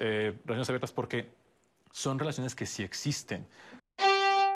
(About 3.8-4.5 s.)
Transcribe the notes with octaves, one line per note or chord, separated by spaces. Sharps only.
G4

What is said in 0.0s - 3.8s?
eh, relaciones abiertas, porque son relaciones que sí existen.